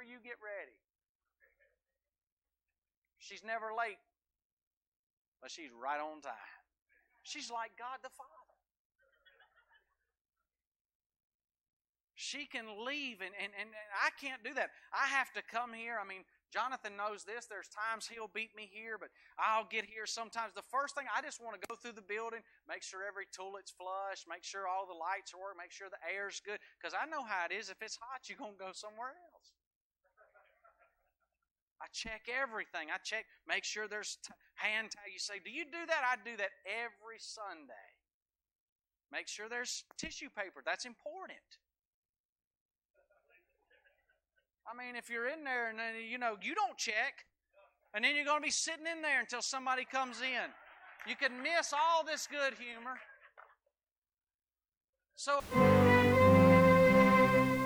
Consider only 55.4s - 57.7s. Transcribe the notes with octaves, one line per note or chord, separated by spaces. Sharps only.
G2 D3 G3 B3 C5
B4
G2 F3 C4 C5
C3 G3 C4